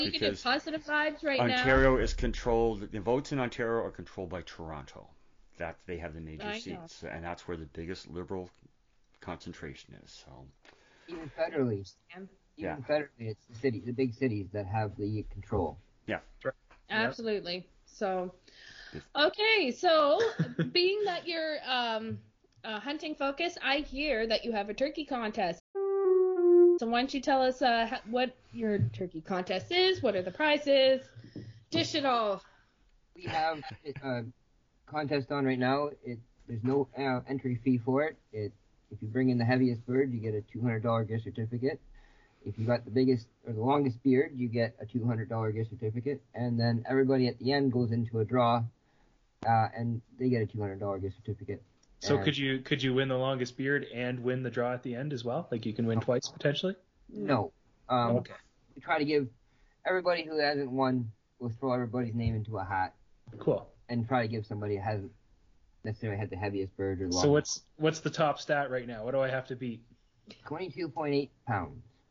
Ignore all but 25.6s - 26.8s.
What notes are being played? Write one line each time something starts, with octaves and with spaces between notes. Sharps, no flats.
G4
F#4
F4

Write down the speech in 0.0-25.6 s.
you can do. Positive vibes right now. Ontario is controlled. The votes in Ontario are controlled by Toronto. That they have the major I know. seats, and that's where the biggest liberal concentration is. So Even federally, And- even Yeah. federally, it's the city, the big cities that have the control. Yeah, absolutely. So, okay. So, being that you're um, uh, hunting focus, I hear that you have a turkey contest.